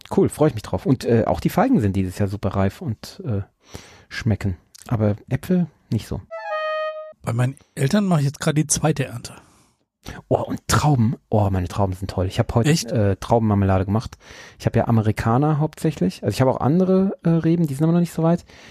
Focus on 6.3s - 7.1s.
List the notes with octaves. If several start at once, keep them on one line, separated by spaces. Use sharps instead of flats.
E5
A5
G#5
D#5